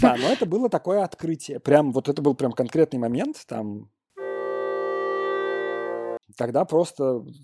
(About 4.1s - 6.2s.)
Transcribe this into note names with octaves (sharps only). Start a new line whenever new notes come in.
A#2 F3 G4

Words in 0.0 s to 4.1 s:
Да, но это было такое открытие. Прям вот это был прям конкретный момент, там